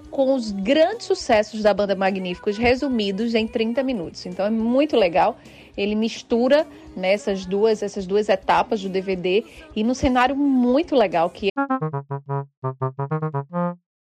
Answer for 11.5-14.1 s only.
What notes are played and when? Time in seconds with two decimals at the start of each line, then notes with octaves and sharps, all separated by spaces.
11.57 C#4
11.70 C4
11.81 D#3
11.93 C#3
12.10 C#3
12.29 C#3
12.64 C3
12.81 C3
12.99 C#3
13.11 D#3
13.22 D#3
13.34 C#3
13.52 F3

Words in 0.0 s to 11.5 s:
com os grandes sucessos da banda Magníficos resumidos em 30 minutos. Então é muito legal. Ele mistura nessas duas essas duas etapas do DVD e num cenário muito legal que